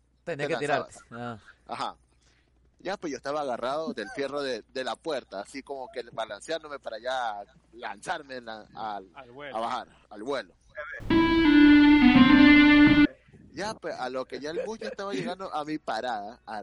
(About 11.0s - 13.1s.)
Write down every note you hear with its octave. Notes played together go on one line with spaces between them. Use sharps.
E4
D4
B3
C4
D4
D4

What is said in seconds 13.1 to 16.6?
Ya, pues a lo que ya el bus ya estaba llegando a mi parada, a